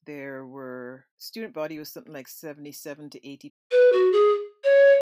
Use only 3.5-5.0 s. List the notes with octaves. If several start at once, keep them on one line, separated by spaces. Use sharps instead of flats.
B4
F#4
G#4
C#5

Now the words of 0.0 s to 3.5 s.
there were student body was something like seventy-seven to eighty